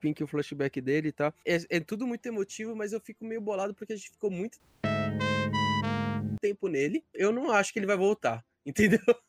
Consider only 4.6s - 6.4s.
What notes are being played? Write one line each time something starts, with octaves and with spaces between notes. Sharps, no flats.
D2 G#2 D#4 E5
C5
B5
A#3